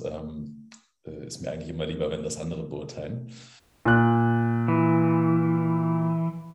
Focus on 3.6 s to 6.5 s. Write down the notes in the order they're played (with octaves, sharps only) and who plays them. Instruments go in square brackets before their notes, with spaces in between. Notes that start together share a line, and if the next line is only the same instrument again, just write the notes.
[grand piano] A#2 F#6
[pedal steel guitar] E3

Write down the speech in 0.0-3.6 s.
Ähm, äh, ist mir eigentlich immer lieber, wenn das andere beurteilen.